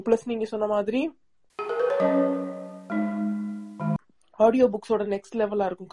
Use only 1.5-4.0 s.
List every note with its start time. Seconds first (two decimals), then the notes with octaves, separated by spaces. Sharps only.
1.59 G#4
1.69 A#4
1.80 B4
1.90 C#5
2.00 F#3 C#4 D#5
2.90 G#3 D#4
3.80 D#3 G#3